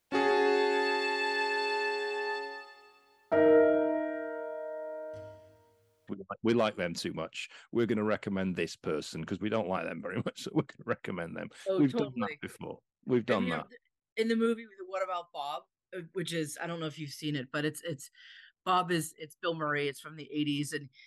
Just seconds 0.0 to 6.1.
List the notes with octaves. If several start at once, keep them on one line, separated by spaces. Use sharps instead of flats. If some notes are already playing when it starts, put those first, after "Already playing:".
C#4 F#4 G#4 A5
D#4 A#4 E5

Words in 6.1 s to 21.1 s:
We, like- we like them too much. We're going to recommend this person because we don't like them very much. So we're going to recommend them. oh We've done that before. We've done that. in the movie what about bob uh, which is i don't know if you've seen it but it's it's bob is it's bill murray it's from the 80s and